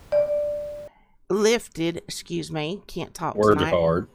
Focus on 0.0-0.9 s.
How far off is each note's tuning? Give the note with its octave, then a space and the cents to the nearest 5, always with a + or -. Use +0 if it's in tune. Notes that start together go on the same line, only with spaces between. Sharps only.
D5 +5